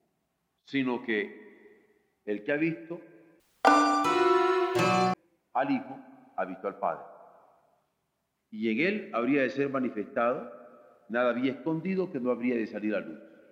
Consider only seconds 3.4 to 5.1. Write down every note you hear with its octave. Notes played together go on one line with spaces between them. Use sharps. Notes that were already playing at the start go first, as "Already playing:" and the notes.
D4 G5 D6
F4 F#4 B4 E6
B2 F#3 D5